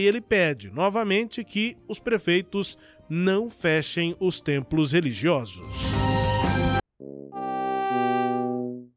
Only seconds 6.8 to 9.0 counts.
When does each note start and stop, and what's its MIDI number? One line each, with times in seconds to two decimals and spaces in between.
7.00 7.28 37
7.34 7.82 36
7.34 8.67 67
7.91 8.84 47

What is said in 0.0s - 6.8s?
ele pede novamente que os prefeitos não fechem os templos religiosos.